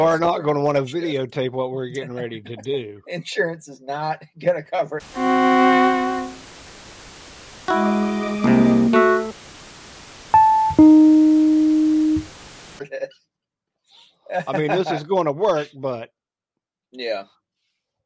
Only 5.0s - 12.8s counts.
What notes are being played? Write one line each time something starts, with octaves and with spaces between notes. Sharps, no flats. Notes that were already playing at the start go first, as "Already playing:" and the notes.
C4 F#4
G#3 E4 F#4 D#5 D6
C2 C3 A#3
A3 F#4 E5
A5
D#4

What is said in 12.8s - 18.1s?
this. I mean, this is going to work, but Yeah.